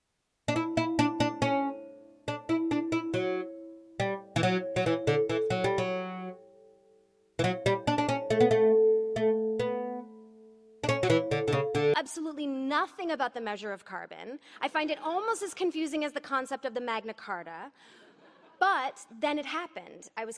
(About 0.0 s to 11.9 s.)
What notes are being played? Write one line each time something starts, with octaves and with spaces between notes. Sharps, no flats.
D4
E4
E4
D4
D4
C#4
D4
E4
D4
E4
F#3
G3
E3
F#3
F#3
E3
D3
E3
F#3
G3
F#3
E3
F#3
G3
D4
D4
C#4
A3
B3
A3
A3
B3
D4
C#4
F#3
E3
D3
D3
C#3
D3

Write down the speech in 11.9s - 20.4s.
absolutely nothing about the measure of carbon. I find it almost as confusing as the concept of the Magna Carta. But then it happened. I was